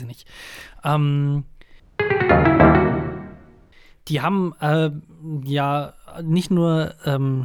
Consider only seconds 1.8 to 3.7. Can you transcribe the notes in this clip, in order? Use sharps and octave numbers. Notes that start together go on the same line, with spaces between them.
G#4
G4
F#4
D#2 C#3 F#3 F4
E4
D#2 D3 G3 A#3 E4
F#4